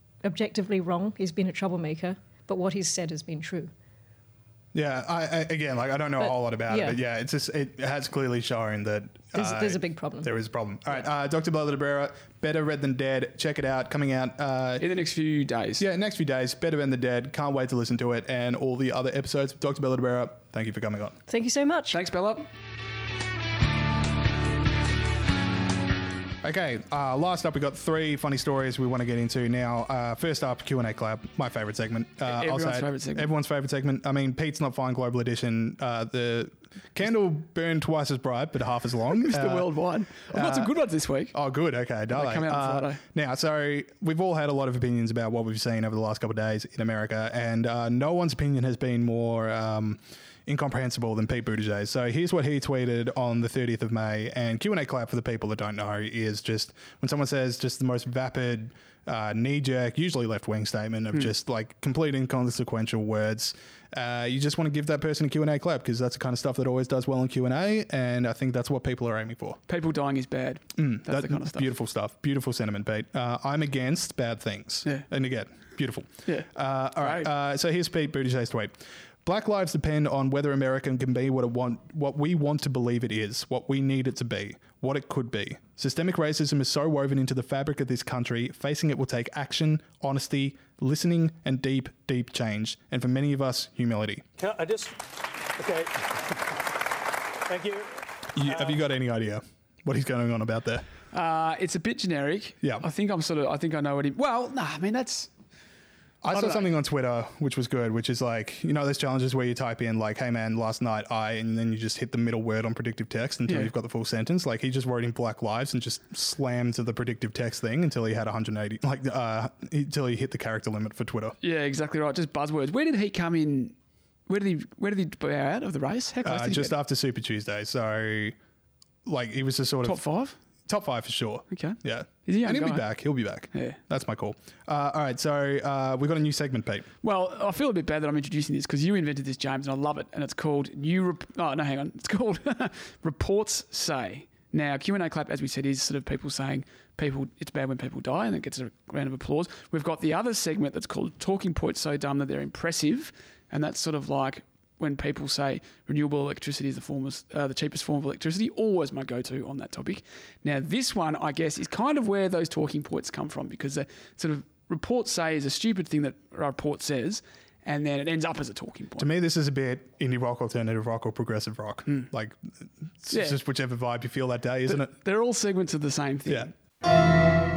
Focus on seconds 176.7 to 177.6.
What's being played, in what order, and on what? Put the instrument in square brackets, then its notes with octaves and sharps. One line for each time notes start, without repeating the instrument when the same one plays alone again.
[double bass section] F1 [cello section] E3 E5 [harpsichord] F4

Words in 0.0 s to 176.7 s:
objectively wrong. He's been a troublemaker, but what he's said has been true. Yeah, I, I again, like I don't know a whole lot about yeah. it, but yeah, it's just it has clearly shown that There's- uh, there's a big problem. There is a problem. All right, uh, Dr. Bella d'Abrera, Better Read Than Dead. Check it out, coming out. Uh, In the next few days. yeah, next few days. Better Than the Dead. Can't wait to listen to it and all the other episodes. Dr. Bella d'Abrera, thank you for coming on. Thank you so much. Thanks, Bella. Okay, uh, last up, we got three funny stories we want to get into now. Uh, first up, Q and A Club, my favorite segment. Uh, I'll Everyone's say favourite segment. Everyone's favorite segment. I mean, Pete's not fine. Global edition. Uh, the candle burned twice as bright, but half as long. Mr. Uh, Worldwide. I've got some good ones this week. Oh, good. Okay, darling. come out on Friday. Now, so we've all had a lot of opinions about what we've seen over the last couple of days in America, and uh, no one's opinion has been more um, incomprehensible than Pete Buttigieg. So here's what he tweeted on the 30th of May, and Q and A clap for the people that don't know is just when someone says just the most vapid. Uh, knee-jerk, usually left-wing statement Hmm. of just like complete inconsequential words. Uh, you just want to give that person a Q&A clap because that's the kind of stuff that always does well in Q&A, and I think that's what people are aiming for. People dying is bad. That's Mm, That- the kind of stuff. Beautiful stuff. Beautiful sentiment, Pete. Uh, I'm against bad things. Yeah. And again, beautiful. Yeah. Uh, all right. Great. Uh, so here's Pete Buttigieg's tweet. Black lives depend on whether America can be what it want, what we want to believe it is, what we need it to be, what it could be. Systemic racism is so woven into the fabric of this country. Facing it will take action, honesty, listening, and deep, deep change. And for many of us, humility. Can I just, okay. Thank you. You, have you got any idea what he's going on about there? Uh, it's a bit generic. Yeah. I think I'm sort of. I think I know what he. Well, nah. I mean, that's. I, saw know. something on Twitter which was good, which is like, you know, those challenges where you type in like, hey man, last night I, and then you just hit the middle word on predictive text until Yeah. you've got the full sentence. Like he just wrote in Black Lives and just slammed to the predictive text thing until he had 180, like, uh, until he hit the character limit for Twitter. Yeah, exactly right. Just buzzwords. Where did he come in? Where did he? Where did he bow out of the race? How close Uh, just after Super Tuesday. So, like, he was just sort of top five. Top five for sure. Okay. Yeah. He's a young and he'll guy. be back. He'll be back. Yeah. That's my call. Uh, all right. So, uh, we've got a new segment, Pete. Well, I feel a bit bad that I'm introducing this because you invented this, James, and I love it. And it's called New. Rep- oh no, hang on. It's called Reports Say. Now Q and A clap, as we said, is sort of people saying people. It's bad when people die, and it gets a round of applause. We've got the other segment that's called Talking Points So Dumb That They're Impressive, and that's sort of like when people say renewable electricity is the form of, uh, the cheapest form of electricity. Always my go-to on that topic. Now this one, I guess, is kind of where those talking points come from because the sort of reports say is a stupid thing that a report says, and then it ends up as a talking point. To me, this is a bit indie rock, alternative rock, or progressive rock. Like, it's Hmm. Yeah. just whichever vibe you feel that day, isn't it? They're all segments of the same thing.